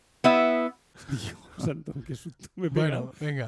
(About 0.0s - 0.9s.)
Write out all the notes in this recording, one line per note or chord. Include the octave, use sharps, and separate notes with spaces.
B3 E4 E5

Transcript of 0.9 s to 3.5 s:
Dios santo, qué susto me. Bueno, venga.